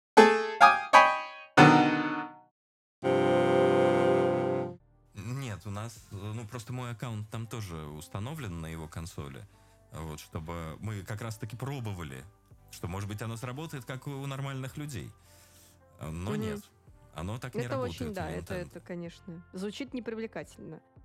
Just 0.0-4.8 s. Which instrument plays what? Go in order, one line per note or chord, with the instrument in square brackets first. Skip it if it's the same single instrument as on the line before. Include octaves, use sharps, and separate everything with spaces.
[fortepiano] A3 G#4 A4
F5 G5 G#5 D6 D#6
C#5 D#5 G5 G#5 B5
B2 D3 D#3 F#3 B3
[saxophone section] G2 C3 F3